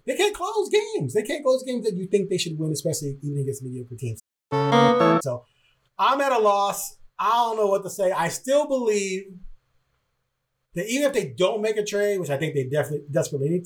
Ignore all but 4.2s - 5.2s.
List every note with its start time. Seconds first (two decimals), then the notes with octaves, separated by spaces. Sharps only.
4.52 C#3 A4
4.72 A#3 B3
5.00 E3 A3 E4 C#5